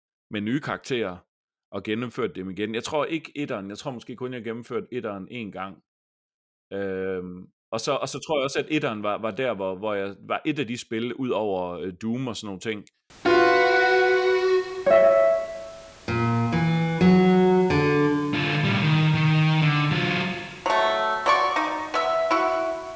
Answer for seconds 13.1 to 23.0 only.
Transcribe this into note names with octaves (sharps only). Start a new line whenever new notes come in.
F4 F#4 B4
C#5 E5
A#2
E3
F#3
D3
D3 F4
A2 G3
D#3
D#3
D3
F#3 F4
F#3 A3
F#3 D5 C#6
D#4
B3 E5
E4 F#4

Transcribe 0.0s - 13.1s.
med nye karakterer, og gennemført dem igen. Jeg tror ikke etteren, jeg tror måske kun, jeg gennemført etteren en gang. Øhm, og, så, og så tror jeg også, at etteren var, var der, hvor, hvor jeg var et af de spil, ud over øh, Doom og sådan nogle ting,